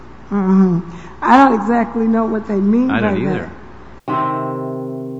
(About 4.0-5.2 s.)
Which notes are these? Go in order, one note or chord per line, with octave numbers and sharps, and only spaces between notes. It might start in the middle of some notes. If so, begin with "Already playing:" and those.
C3 D#3 C4 E5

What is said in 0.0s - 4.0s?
Mm-hmm. I don't exactly know what they mean I by don't that.